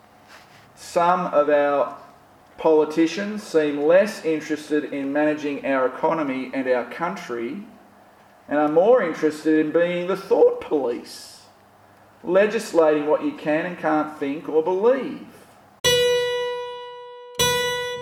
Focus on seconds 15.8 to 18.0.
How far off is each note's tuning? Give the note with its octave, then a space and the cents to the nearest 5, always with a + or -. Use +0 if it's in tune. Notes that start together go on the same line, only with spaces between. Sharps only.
B4 -15
B4 -10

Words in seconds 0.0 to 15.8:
Some of our Politicians seem less interested in managing our economy and our country and are more interested in being the thought police, legislating what you can and can't think or believe.